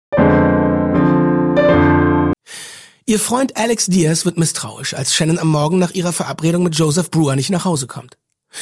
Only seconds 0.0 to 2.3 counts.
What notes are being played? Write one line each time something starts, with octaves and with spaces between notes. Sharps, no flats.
D5
F2 D3 G#3 B3 C5
D3 F3 C4
D5
F2 D3 F3 C5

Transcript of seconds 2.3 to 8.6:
Ihr Freund Alex Diaz wird misstrauisch, als Shannon am Morgen nach ihrer Verabredung mit Joseph Brewer nicht nach Hause kommt.